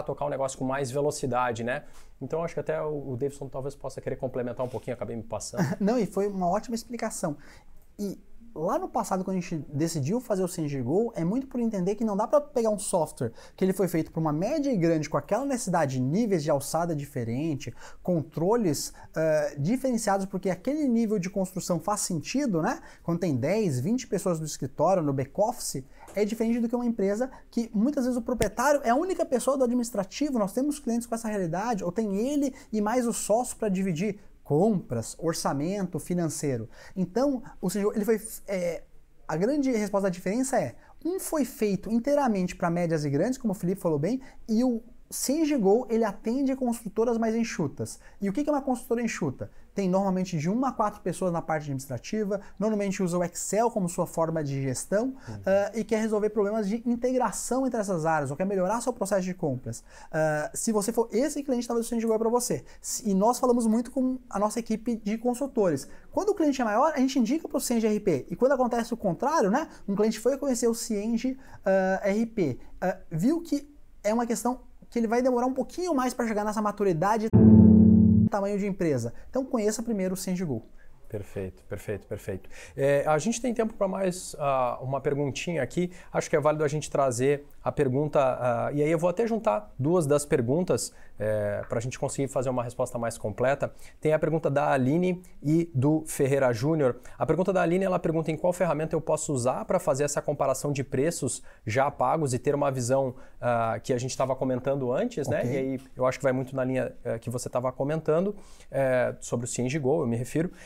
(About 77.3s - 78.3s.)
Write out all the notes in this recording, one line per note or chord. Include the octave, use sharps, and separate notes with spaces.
F#2 A2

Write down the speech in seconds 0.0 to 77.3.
a tocar o negócio com mais velocidade, né? Então acho que até o Davidson talvez possa querer complementar um pouquinho, acabei me passando. Não, e foi uma ótima explicação. E lá no passado, quando a gente decidiu fazer o SenGo, é muito por entender que não dá para pegar um software que ele foi feito para uma média e grande, com aquela necessidade, níveis de alçada diferente, controles uh, diferenciados, porque aquele nível de construção faz sentido, né? Quando tem 10, 20 pessoas no escritório, no back-office, é diferente do que uma empresa que muitas vezes o proprietário é a única pessoa do administrativo. Nós temos clientes com essa realidade, ou tem ele e mais o sócio para dividir compras, orçamento financeiro. Então, o senhor, ele foi. É, a grande resposta da diferença é: um foi feito inteiramente para médias e grandes, como o Felipe falou bem, e o CNGO ele atende construtoras mais enxutas. E o que é uma construtora enxuta? Tem normalmente de uma a quatro pessoas na parte administrativa, normalmente usa o Excel como sua forma de gestão uhum. uh, e quer resolver problemas de integração entre essas áreas, ou quer melhorar seu processo de compras. Uh, se você for esse cliente, talvez o CNGO é para você. E nós falamos muito com a nossa equipe de consultores. Quando o cliente é maior, a gente indica para o Cienge RP. E quando acontece o contrário, né? Um cliente foi conhecer o Cienge uh, RP, viu que é uma questão que ele vai demorar um pouquinho mais para chegar nessa maturidade e